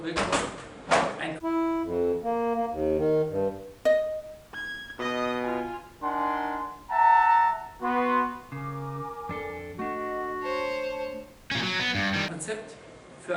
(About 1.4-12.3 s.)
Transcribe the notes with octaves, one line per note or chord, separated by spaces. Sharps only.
E4
F2
A#3
A#3
D#2
D#3
G2
D#5
G#6
B2 D#5 D#6
F4 G#5
D4 D#4 A#4 F#5 G#5 C6
E5 F#5 A5 A#5
B3 F#4 C6
C#3 A#4 G#5 D6
F2 D4 A4
A3 D4 F#4 A4 D#5 F#5
C5 C#5 A5
A#2 C#4
F#3
B3
G2
D#3 G3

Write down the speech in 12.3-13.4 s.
Konzept für